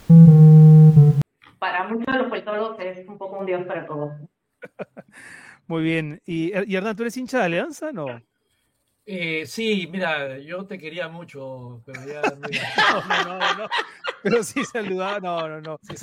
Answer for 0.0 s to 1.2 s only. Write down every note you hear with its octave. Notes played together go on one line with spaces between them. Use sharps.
E3
D#3
D3